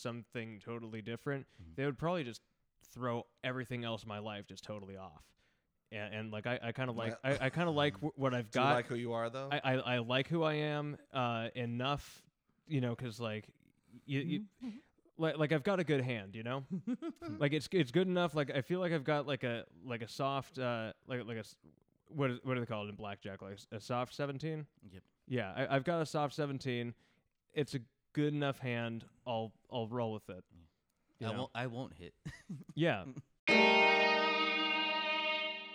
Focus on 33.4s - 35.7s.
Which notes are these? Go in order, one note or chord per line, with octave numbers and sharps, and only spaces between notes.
G3 A3 D#4 A#4